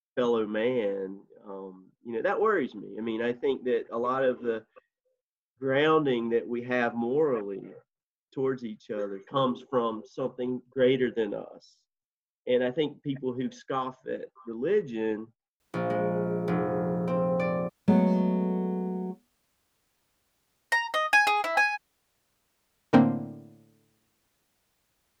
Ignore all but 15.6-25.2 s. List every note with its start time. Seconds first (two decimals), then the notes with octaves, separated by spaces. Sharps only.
15.74 A#1
15.90 G#3
16.48 F1
17.08 C4
17.39 D5
17.88 F#3 G#3 A3 B3
20.72 A#5
20.94 D#5
21.13 G#5
21.27 G#4
21.44 E4
21.57 G#5
22.93 A2 D3 A#3 C4